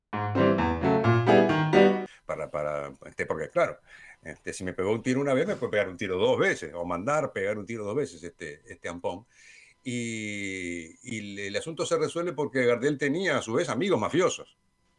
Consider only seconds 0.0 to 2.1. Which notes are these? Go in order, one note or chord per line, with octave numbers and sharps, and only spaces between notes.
G#2
E3 G3 C4
E2
C#3 F#3 A3
A#2
G3 B3 E4 G#4
D#3
G3 B3 D#4 F#4